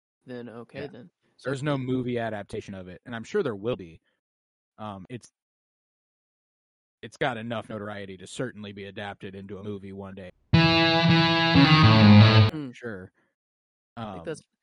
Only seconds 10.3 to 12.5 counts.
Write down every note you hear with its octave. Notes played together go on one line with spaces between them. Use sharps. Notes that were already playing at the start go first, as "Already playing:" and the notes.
E3
E3
C#3
D#3
A2
G#2
A2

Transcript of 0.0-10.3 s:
Then okay Yeah. then. So there's no movie adaptation of it, and I'm sure there will be. Um, it's it's got enough notoriety to certainly be adapted into a movie one day.